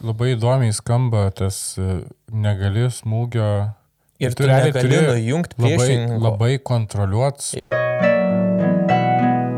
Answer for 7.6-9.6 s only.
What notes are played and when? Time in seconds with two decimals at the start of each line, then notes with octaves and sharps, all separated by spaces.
7.71 B2 C#5 D#5
7.99 F#3 A#3 D5 E5
8.30 A2
8.58 E3 G#3 B3
8.89 B2 E5 F#5
9.18 G#3 B3